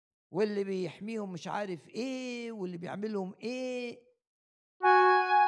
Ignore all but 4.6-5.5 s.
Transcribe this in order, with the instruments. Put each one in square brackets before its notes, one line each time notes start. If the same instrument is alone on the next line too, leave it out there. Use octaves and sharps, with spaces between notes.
[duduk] F#4 [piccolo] G#5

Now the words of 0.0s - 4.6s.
واللي بيحميهم مش عارف إيه واللي بيعمل لهم إيه.